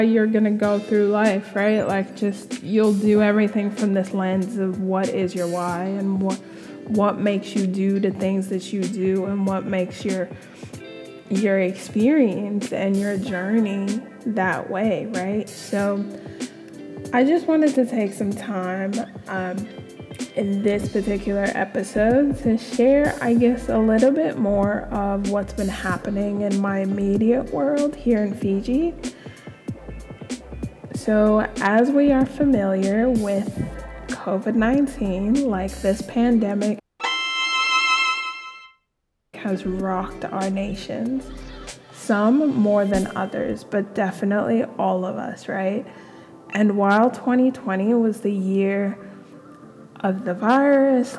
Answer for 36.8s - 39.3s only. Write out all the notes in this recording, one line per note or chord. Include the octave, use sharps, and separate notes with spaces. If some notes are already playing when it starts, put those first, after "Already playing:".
C6 E6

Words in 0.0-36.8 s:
you're gonna go through life, right? Like just you'll do everything from this lens of what is your why and what what makes you do the things that you do and what makes your your experience and your journey that way, right? So I just wanted to take some time um, in this particular episode to share, I guess, a little bit more of what's been happening in my immediate world here in Fiji. So, as we are familiar with COVID 19, like this pandemic